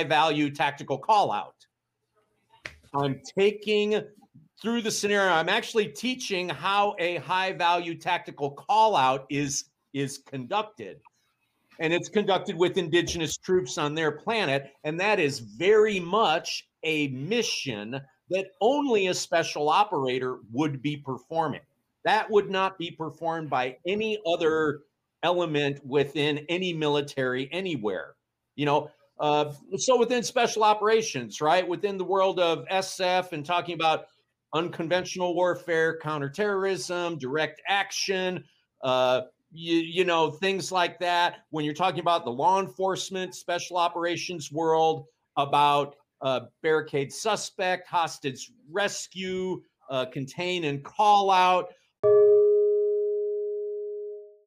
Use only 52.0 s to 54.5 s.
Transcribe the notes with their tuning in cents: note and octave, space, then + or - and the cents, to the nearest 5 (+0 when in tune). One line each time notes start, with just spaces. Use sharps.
G#4 +0 D#5 +0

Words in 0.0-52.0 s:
value tactical call out. I'm taking through the scenario, I'm actually teaching how a high value tactical call out is, is conducted. And it's conducted with indigenous troops on their planet. And that is very much a mission that only a special operator would be performing. That would not be performed by any other element within any military anywhere. You know, uh, so within special operations, right? Within the world of SF and talking about unconventional warfare, counterterrorism, direct action, uh, you, you know, things like that. When you're talking about the law enforcement, special operations world, about uh, barricade suspect, hostage rescue, uh, contain and call out,